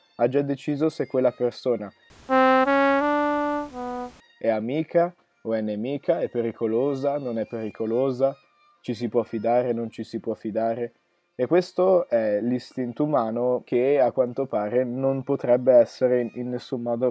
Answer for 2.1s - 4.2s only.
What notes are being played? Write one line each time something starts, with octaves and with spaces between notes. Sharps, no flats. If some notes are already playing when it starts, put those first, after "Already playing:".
C4
C#4
D4
B3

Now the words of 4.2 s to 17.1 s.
è amica o è nemica, è pericolosa, non è pericolosa, ci si può fidare, non ci si può fidare. E questo è l'istinto umano che a quanto pare non potrebbe essere in nessun modo